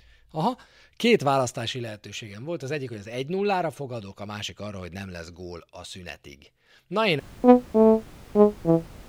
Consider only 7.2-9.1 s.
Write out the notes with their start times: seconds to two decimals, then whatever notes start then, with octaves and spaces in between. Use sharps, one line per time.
7.44 B3
7.75 A3
8.36 G#3
8.66 E3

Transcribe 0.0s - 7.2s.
Aha, két választási lehetőségem volt, az egyik, hogy az 1-0-ra fogadok, a másik arra, hogy nem lesz gól a szünetig. Na, én